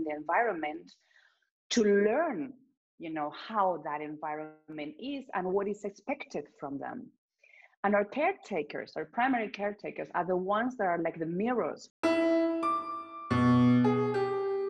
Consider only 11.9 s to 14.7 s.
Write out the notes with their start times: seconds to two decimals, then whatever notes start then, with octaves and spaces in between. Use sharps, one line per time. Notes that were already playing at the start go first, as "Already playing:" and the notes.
12.03 E4
12.63 D6
13.31 B2
13.84 G#4
14.14 G4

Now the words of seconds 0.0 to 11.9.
the environment to learn you know how that environment is and what is expected from them. And our caretakers our primary caretakers are the ones that are like the mirrors